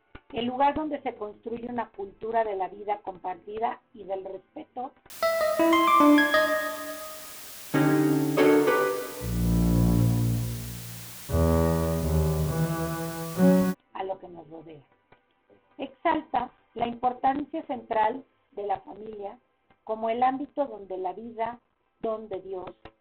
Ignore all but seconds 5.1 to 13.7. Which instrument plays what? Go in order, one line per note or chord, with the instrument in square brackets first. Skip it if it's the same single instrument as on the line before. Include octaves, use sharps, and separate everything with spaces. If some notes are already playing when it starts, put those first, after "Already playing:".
[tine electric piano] E5
D#5
E4
C6
D6
D4
G#6
D#5
[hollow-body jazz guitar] D3 C#4 D#4 G4
D4 F#4 A4 A#4 C#5 D#5
G4 B4
[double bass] A#1
E2
D#2
E3
F#3 C#4